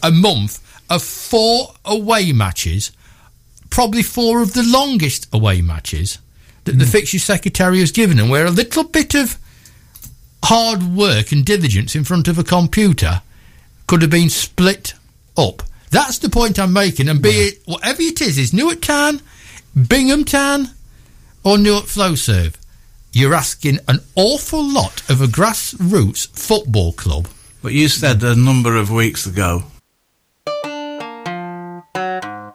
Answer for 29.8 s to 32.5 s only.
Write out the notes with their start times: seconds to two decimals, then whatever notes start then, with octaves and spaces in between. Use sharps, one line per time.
30.47 D5
30.64 D4
31.00 A#3
31.26 F3
31.95 F#3
32.22 G#2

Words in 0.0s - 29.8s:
a month of four away matches, probably four of the longest away matches that Mm. the fixture secretary has given them, where a little bit of hard work and diligence in front of a computer could have been split up. That's the point I'm making, and be it whatever it is, is Newark Town, Bingham Town, or Newark Flowserve. you're asking an awful lot of a grassroots football club. But you said a number of weeks ago